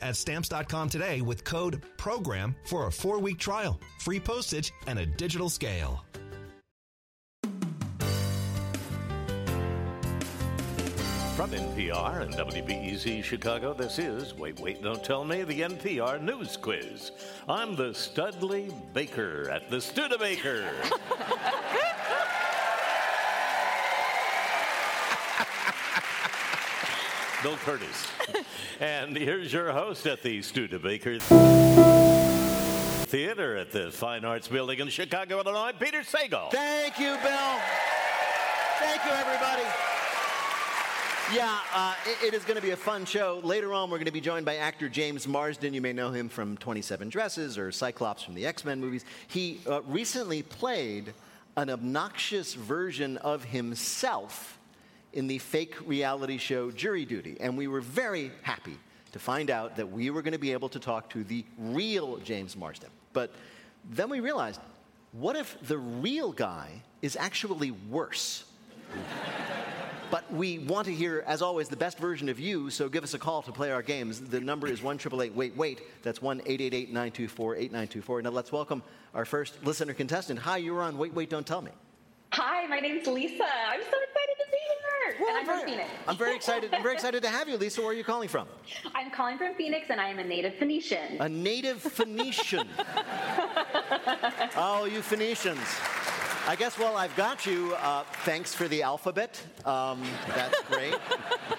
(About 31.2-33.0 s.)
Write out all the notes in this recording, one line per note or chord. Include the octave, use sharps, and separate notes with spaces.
C2 C3 E3 E4
E4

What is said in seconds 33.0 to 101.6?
Theater at the Fine Arts Building in Chicago, Illinois, Peter Sagal. Thank you, Bill. Thank you, everybody. Yeah, uh, it, it is going to be a fun show. Later on, we're going to be joined by actor James Marsden. You may know him from 27 Dresses or Cyclops from the X Men movies. He uh, recently played an obnoxious version of himself in the fake reality show Jury Duty, and we were very happy to find out that we were going to be able to talk to the real James Marsden. But then we realized what if the real guy is actually worse? But we want to hear, as always, the best version of you, so give us a call to play our games. The number is 1 Wait Wait. That's 1 888 924 8924. Now let's welcome our first listener contestant. Hi, you're on Wait Wait Don't Tell Me. Hi, my name's Lisa. I'm so excited to be here. Well, and I'm very, from Phoenix. I'm very excited. I'm very excited to have you, Lisa. Where are you calling from? I'm calling from Phoenix, and I am a native Phoenician. A native Phoenician. oh, you Phoenicians. I guess while I've got you, uh, thanks for the alphabet. Um, that's great.